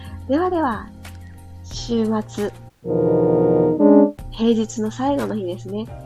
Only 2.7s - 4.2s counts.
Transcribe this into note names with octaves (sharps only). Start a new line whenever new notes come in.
E2 B2 D3 F3 D#4 A#4
G#3 C#4 D4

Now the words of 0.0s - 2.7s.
ではでは、週末、